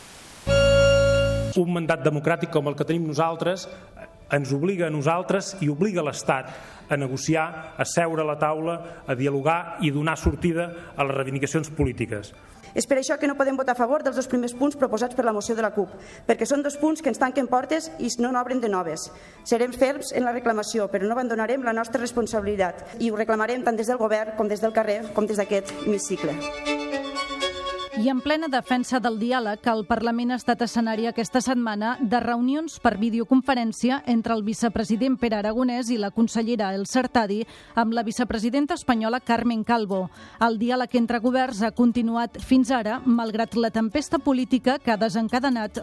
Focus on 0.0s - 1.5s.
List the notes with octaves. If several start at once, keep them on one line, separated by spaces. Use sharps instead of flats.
A1 C#5 F6